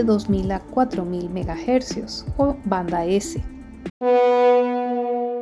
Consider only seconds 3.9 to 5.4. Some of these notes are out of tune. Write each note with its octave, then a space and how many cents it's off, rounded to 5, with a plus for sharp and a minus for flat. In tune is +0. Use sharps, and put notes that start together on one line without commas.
B3 -5
B3 -35